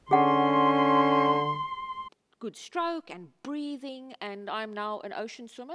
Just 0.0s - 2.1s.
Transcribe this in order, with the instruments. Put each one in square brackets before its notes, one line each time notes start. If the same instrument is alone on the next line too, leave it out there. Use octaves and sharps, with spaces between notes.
[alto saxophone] D3 [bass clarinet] C#4 [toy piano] G#4 F#5 [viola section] C6